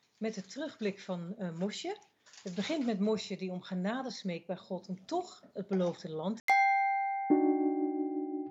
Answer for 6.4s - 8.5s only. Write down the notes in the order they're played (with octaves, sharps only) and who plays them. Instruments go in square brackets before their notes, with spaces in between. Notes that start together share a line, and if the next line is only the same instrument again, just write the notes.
[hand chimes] G5 C7
[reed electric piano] D4 D#4 F#4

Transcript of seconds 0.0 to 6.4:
met de terugblik van eh Mosje. Het begint met Mosje die om genade smeekt bij God om toch het beloofde land